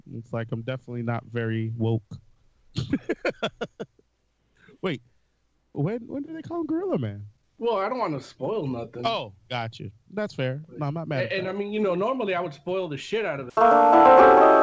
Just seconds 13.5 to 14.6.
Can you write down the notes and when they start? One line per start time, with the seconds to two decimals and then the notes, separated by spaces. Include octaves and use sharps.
13.57 A3 A#3
13.71 D4
13.92 D4 E4 F#5
14.05 C4
14.17 C#4 F#4 G4 A4
14.37 C#5 D#5